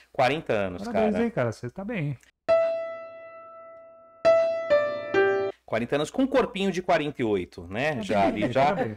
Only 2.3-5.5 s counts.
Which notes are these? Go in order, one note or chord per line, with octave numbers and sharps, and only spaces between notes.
E5
E5
D5
G4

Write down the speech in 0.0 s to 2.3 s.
40 anos, Parabéns cara. aí, cara, você tá bem.